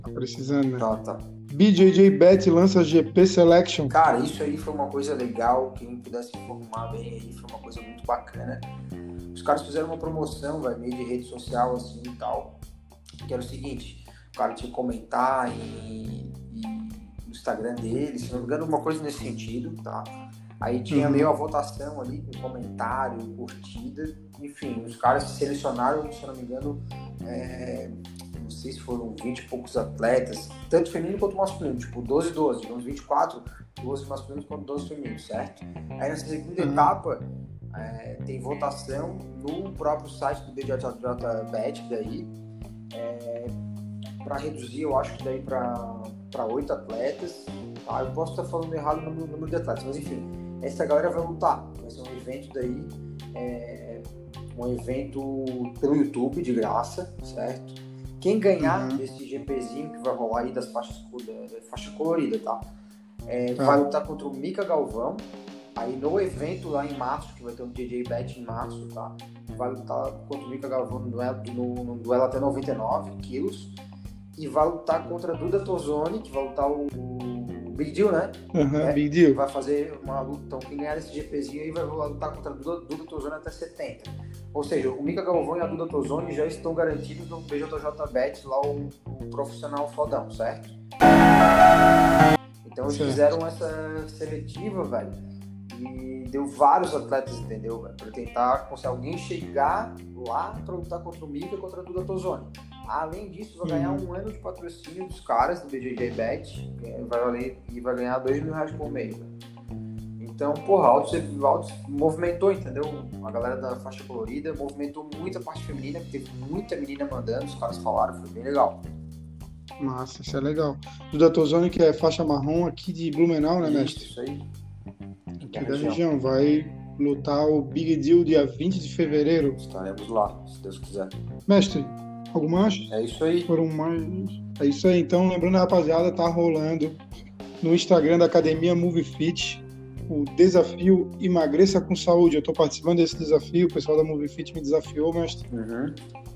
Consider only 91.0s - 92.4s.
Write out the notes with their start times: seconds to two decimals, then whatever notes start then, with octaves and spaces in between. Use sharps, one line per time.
91.01 E2 C#3 E3 G#3 F#5
91.20 G#5
91.40 E5
91.60 F#5
92.19 D#3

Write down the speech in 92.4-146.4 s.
Então, eles fizeram essa seletiva, velho. E deu vários atletas, entendeu? Para tentar conseguir alguém chegar lá para lutar contra o Mika e contra a Duda Tozoni. Além disso, vai ganhar um ano de patrocínio dos caras do BJJ Bet vai valer, e vai ganhar 2 mil reais por mês. Então, porra, Altos, Altos movimentou, entendeu? A galera da faixa colorida movimentou muito a parte feminina, teve muita menina mandando, os caras falaram, foi bem legal. Massa, isso é legal. Do Datozone, que é faixa marrom aqui de Blumenau, né, mestre? Isso aí. Aqui da, região. região. Vai lutar o Big Deal dia 20 de fevereiro. Estaremos lá, se Deus quiser. Mestre, Algo mais? É isso aí. Foram mais. É isso aí. Então, lembrando, rapaziada, tá rolando no Instagram da Academia Move Fit o desafio Emagreça com Saúde. Eu estou participando desse desafio, o pessoal da Move Fit me desafiou, mas uhum.